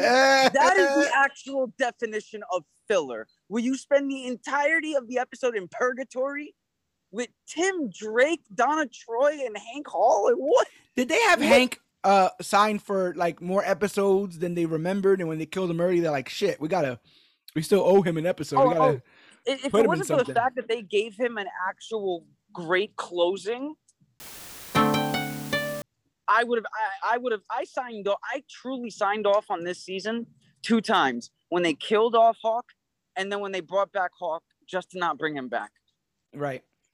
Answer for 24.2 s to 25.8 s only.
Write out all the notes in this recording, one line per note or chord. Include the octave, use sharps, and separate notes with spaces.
D3 A3 C4 G5
G5
F#5
D5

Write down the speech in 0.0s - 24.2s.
That is the actual definition of filler. Where you spend the entirety of the episode in purgatory with Tim Drake, Donna Troy, and Hank Hall. Like, what? Did they have Hank uh signed for like more episodes than they remembered? And when they killed him early, they're like, "Shit, we gotta, we still owe him an episode. Oh, we gotta." oh. If if it wasn't for the fact that they gave him an actual great closing,